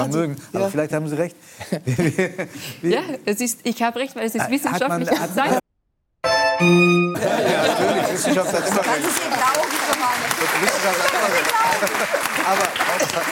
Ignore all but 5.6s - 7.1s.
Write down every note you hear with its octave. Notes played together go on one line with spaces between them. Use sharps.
C5 E5 A5
F3 D#6